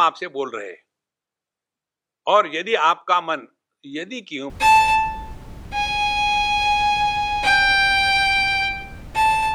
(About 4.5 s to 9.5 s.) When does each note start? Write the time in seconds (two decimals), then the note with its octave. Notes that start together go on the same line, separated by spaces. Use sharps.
4.60 A5
5.73 G#5
7.44 G5
9.15 A5